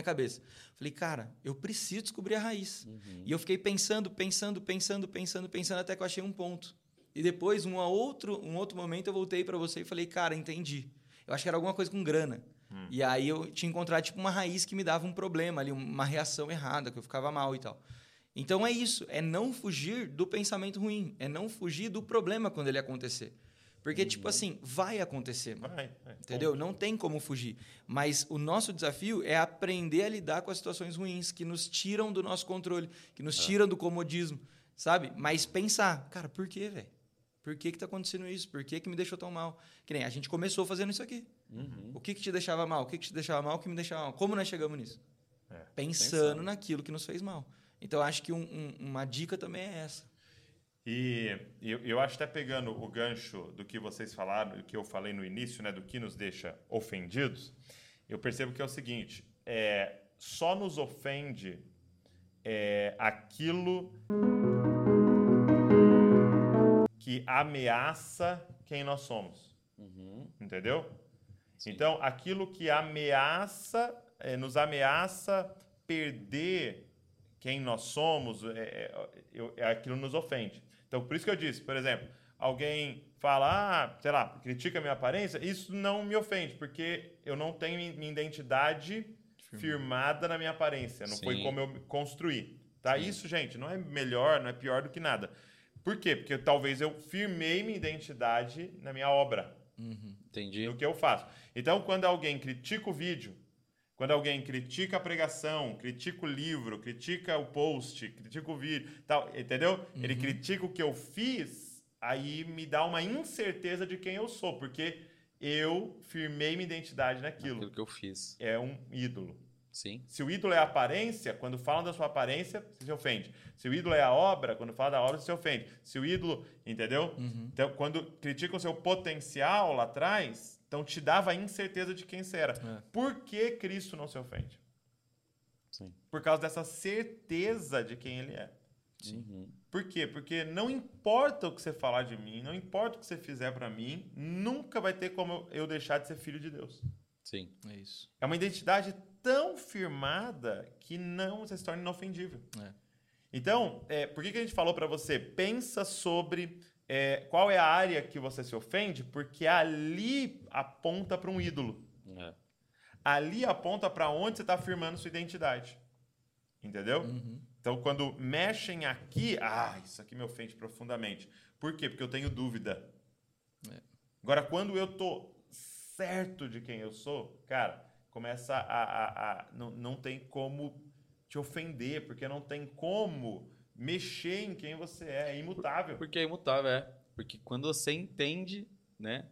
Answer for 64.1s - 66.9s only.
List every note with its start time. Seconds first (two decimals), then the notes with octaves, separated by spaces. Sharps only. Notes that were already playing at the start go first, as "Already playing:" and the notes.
Already playing: G#3
64.23 B3
64.43 B2
64.64 D#4
64.86 G#3
65.07 B3
65.27 B2
65.48 D#4
65.70 G#3
65.91 B3
66.11 B2
66.32 D#4
66.53 A3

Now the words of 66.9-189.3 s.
que ameaça quem nós somos. Entendeu? Então, aquilo que ameaça, é, nos ameaça perder quem nós somos, é, é, é, aquilo nos ofende. Então, por isso que eu disse, por exemplo, alguém fala, ah, sei lá, critica a minha aparência, isso não me ofende, porque eu não tenho mi- minha identidade firmada na minha aparência, não foi Sim. como eu construí. Tá? Isso, gente, não é melhor, não é pior do que nada. Por quê? Porque talvez eu firmei minha identidade na minha obra Entendi. no que eu faço. Então, quando alguém critica o vídeo, quando alguém critica a pregação, critica o livro, critica o post, critica o vídeo, tal, entendeu? Ele critica o que eu fiz, aí me dá uma incerteza de quem eu sou, porque eu firmei minha identidade naquilo. Aquilo que eu fiz. É um ídolo. Sim. Se o ídolo é a aparência, quando falam da sua aparência, você se ofende. Se o ídolo é a obra, quando falam da obra, você se ofende. Se o ídolo, entendeu? Então, quando criticam o seu potencial lá atrás, então te dava a incerteza de quem você era. É. Por que Cristo não se ofende? Sim. Por causa dessa certeza de quem ele é. Uhum. Por quê? Porque não importa o que você falar de mim, não importa o que você fizer pra mim, nunca vai ter como eu deixar de ser filho de Deus. Sim. É isso. É uma identidade tão firmada que não você se torna inofendível. É. Então, é, por que, que a gente falou pra você? Pensa sobre é, qual é a área que você se ofende, porque ali aponta pra um ídolo. É. Ali aponta pra onde você está afirmando sua identidade. Entendeu? Então, quando mexem aqui, ah, isso aqui me ofende profundamente. Por quê? Porque eu tenho dúvida. É. Agora, quando eu tô certo de quem eu sou, cara, começa a. a- a- não, não tem como te ofender, porque não tem como mexer em quem você é, é imutável. Porque é imutável, é. Porque quando você entende, né,